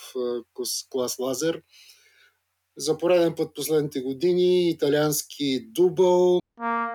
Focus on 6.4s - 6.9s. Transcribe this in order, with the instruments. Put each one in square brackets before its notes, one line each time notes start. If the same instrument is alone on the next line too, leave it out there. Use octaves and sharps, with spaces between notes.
[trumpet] A#3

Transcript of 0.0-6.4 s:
е, клас лазер. За пореден път последните години италиански дубъл,